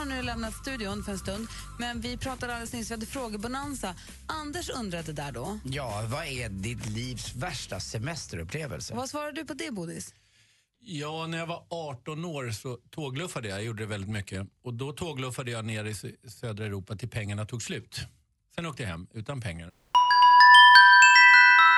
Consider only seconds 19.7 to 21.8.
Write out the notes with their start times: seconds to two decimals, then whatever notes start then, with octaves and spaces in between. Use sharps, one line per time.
19.95 B5
20.11 G#6
20.22 B5
20.40 A6
20.54 G7
20.75 G6
21.02 E7
21.16 B6
21.34 F#6
21.59 E6